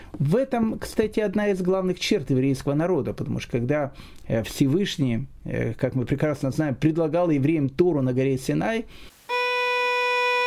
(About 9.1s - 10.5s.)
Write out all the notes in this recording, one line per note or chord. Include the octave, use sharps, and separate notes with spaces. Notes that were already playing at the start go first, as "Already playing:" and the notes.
B4